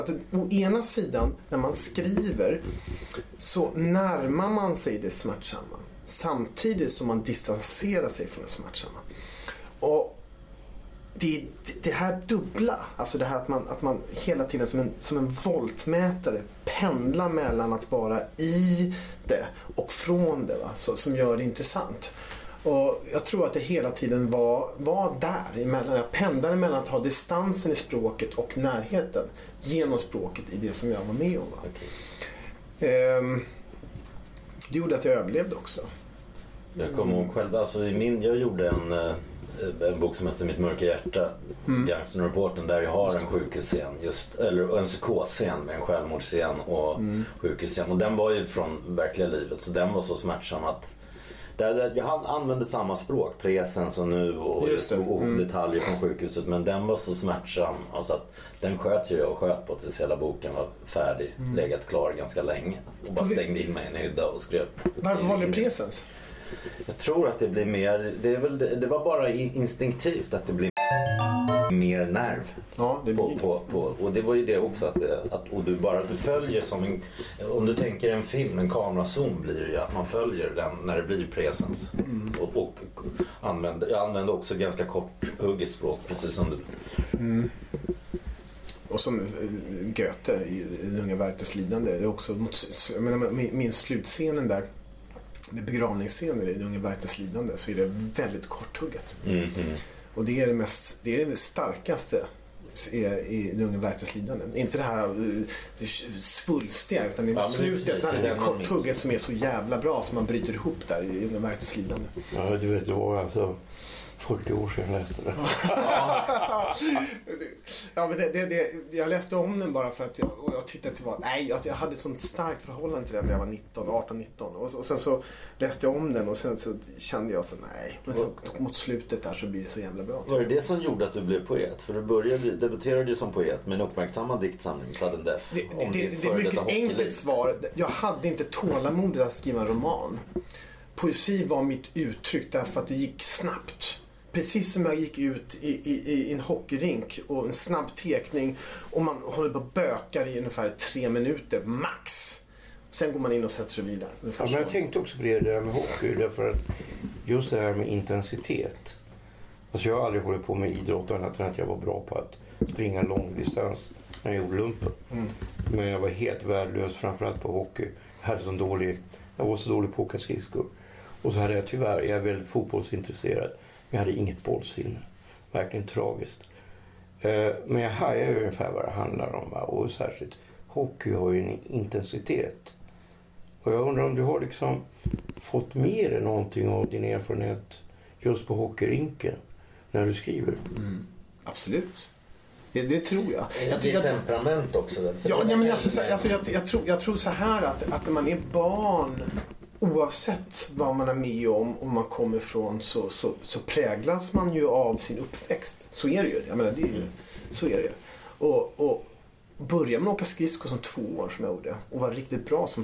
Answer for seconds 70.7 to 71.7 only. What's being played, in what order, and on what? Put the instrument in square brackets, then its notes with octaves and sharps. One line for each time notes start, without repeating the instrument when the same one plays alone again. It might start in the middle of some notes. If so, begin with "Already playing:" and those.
[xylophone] D5 F5 A5 [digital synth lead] A6
[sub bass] C3 [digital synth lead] C#5
[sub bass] A2 [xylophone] G7
[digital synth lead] B3 [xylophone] A#5 D6
[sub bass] A#2 [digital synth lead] A4 [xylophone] D#5 C6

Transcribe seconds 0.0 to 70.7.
Att det, å ena sidan när man skriver så närmar man sig det smärtsamma. Samtidigt som man distanserar sig från det smärtsamma. Och det, det här dubbla, alltså det här att man, att man hela tiden som en, som en voltmätare pendlar mellan att vara i det och från det. Va? Så, som gör det intressant. Och jag tror att det hela tiden var, var där emellan. Jag pendlade mellan att ha distansen i språket och närheten genom språket i det som jag var med om. Va? Ehm, det gjorde att jag överlevde också. Jag kommer ihåg själv, alltså i min, jag gjorde en, eh, en bok som heter Mitt mörka hjärta, mm. Gangsterreporten, där jag har en sjukhusscen, just, eller en psykosscen med en självmordsscen och Mm. sjukhusscen. Och den var ju från verkliga livet så den var så smärtsam att där, där, jag använde samma språk, presens och nu och, Just det. och Mm. detaljer från sjukhuset. Men den var så smärtsam. Alltså att den sköt ju jag och sköt på tills hela boken var färdig. Legat klar ganska länge. Och bara stängde in mig i en hydda och skrev. Varför valde du presens? Jag tror att det blir mer, det, väl, det, var bara instinktivt att det blir